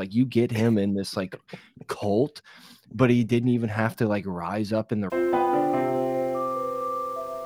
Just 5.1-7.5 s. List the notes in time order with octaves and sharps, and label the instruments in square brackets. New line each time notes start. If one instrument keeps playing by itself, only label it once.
[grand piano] C4 C5 [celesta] F4
[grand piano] B3 B4 [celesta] G5
[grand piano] D3 D4 [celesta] C5
[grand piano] C3 C4 [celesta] E5
[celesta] C5
C5
D6
B4
D6
D6
E5